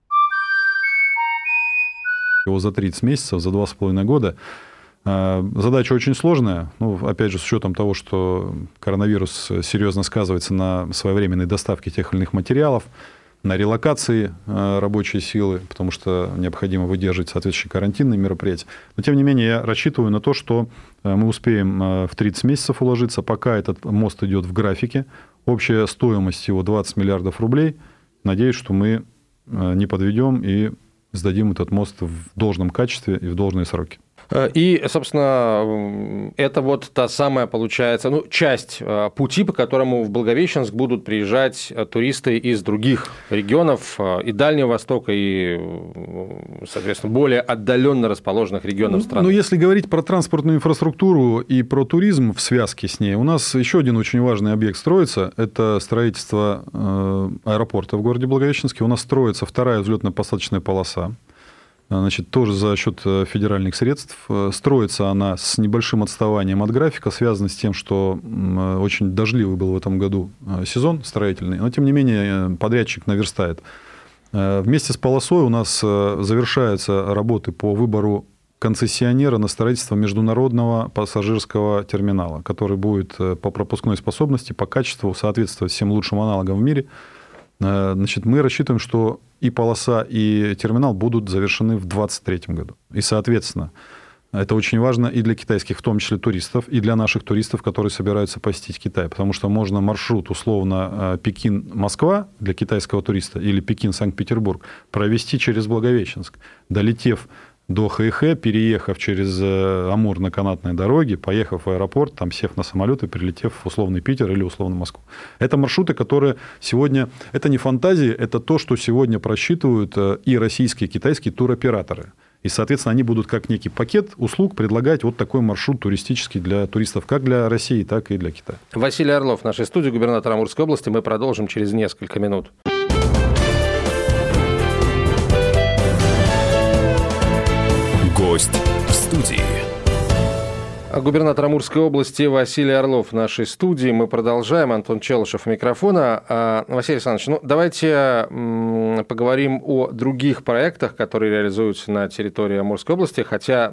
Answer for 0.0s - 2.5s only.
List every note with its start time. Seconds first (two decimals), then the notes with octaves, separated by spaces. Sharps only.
0.11 D6
0.31 G6
0.83 C#7
1.16 A#5
1.45 D#7
2.05 F#6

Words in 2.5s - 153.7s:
его за 30 месяцев, за два с половиной года. А, задача очень сложная. Ну, опять же, с учетом того, что коронавирус серьезно сказывается на своевременной доставке тех или иных материалов, на релокации а, рабочей силы, потому что необходимо выдерживать соответствующие карантинные мероприятия. Но, тем не менее, я рассчитываю на то, что а, мы успеем в 30 месяцев уложиться, пока этот мост идет в графике. Общая стоимость его 20 миллиардов рублей. Надеюсь, что мы не подведем и сдадим этот мост в должном качестве и в должные сроки. Э, и, собственно, это вот та самая, получается, ну, часть э, пути, по которому в Благовещенск будут приезжать э, туристы из других регионов и Дальнего Востока, и, соответственно, более отдаленно расположенных регионов страны. Ну, если говорить про транспортную инфраструктуру и про туризм в связке с ней, у нас еще один очень важный объект строится. Это строительство аэропорта в городе Благовещенске. У нас строится вторая взлетно-посадочная полоса. Значит, тоже за счет э, федеральных средств. Э, строится она с небольшим отставанием от графика, связано с тем, что э, очень дождливый был в этом году сезон строительный, но тем не менее подрядчик наверстает. Вместе с полосой у нас завершаются работы по выбору концессионера на строительство международного пассажирского терминала, который будет по пропускной способности, по качеству соответствовать всем лучшим аналогам в мире. Значит, мы рассчитываем, что и полоса, и терминал будут завершены в 2023 году. И, соответственно, это очень важно и для китайских, в том числе туристов, и для наших туристов, которые собираются посетить Китай. Потому что можно маршрут, условно, э, Пекин-Москва для китайского туриста или Пекин-Санкт-Петербург провести через Благовещенск, долетев до ХХ, переехав через э, Амур на канатной дороге, поехав в аэропорт, там сев на самолет и прилетев в условный Питер или условно Москву. Это маршруты, которые сегодня... Это не фантазии, это то, что сегодня просчитывают э, и российские, и китайские туроператоры. И, соответственно, они будут как некий пакет услуг предлагать вот такой маршрут туристический для туристов, как для России, так и для Китая. Василий Орлов в нашей студии, губернатор Амурской области. Мы продолжим через несколько минут. Гость в студии. Губернатор Амурской области Василий Орлов в нашей студии. Мы продолжаем. Антон Челышев микрофона. А, Василий Александрович, ну, давайте поговорим о других проектах, которые реализуются на территории Амурской области. Хотя,